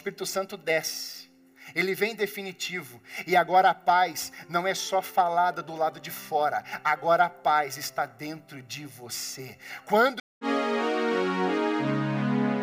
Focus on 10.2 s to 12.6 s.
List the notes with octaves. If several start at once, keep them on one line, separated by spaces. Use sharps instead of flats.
A#3 C#4 G#4 D#5
A#3 D#4 F#4 A#4
F#3 C#4 F#4 A#4
A#3 D#4 G#4
C#3 G#3 D#4
C#3 G#3 B3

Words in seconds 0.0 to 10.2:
Espírito Santo desce ele vem definitivo. E agora a paz não é só falada do lado de fora, agora a paz está dentro de você. Quando